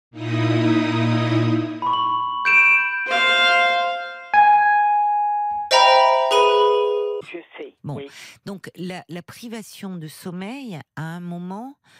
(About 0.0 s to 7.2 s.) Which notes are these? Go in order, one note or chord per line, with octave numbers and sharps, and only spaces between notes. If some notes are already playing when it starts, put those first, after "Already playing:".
A#2 D#4 E4 D#6
B5 C#6
F#7
G6 D7 E7
C5 F5
G#5
C5 D#5 E5 G5 A#5 B5
G#4 B4 B5 D#7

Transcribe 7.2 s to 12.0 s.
Je sais. Bon. Oui. donc la, la privation de sommeil à un moment